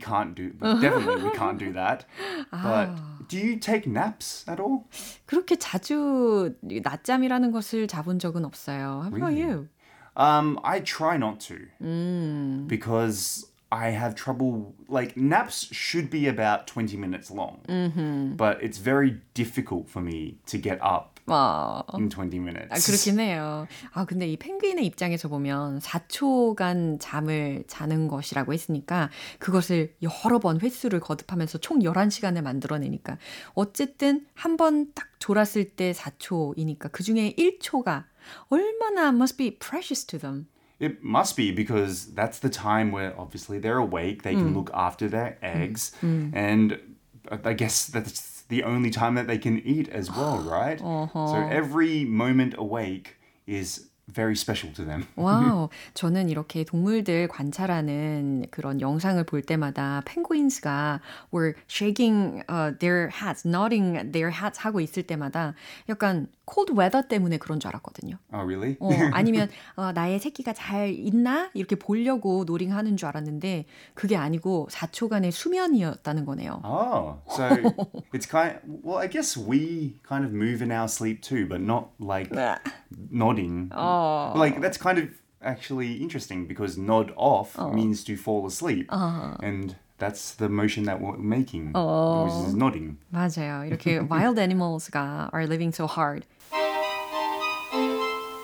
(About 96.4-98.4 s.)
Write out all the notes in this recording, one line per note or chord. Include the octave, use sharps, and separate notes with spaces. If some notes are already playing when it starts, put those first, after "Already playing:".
D#4 G4 C6 E6
B5 D#6
D#4 G4 A5 C6
B5 D#6
C4 E4 A4 C6 E6
C6 E6